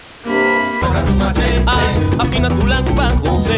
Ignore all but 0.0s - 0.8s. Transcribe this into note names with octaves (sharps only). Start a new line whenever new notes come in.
G2 C3 A#3 B5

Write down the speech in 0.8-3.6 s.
Saca tu machete. Ay, afina tu lámpara, José.